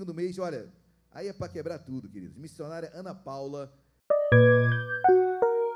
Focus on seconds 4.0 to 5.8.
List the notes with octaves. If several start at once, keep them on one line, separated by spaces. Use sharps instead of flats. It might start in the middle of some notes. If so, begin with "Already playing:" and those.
D5 D#5
A#2 B4 D6 G#6
G6
F#4 F#5
A#4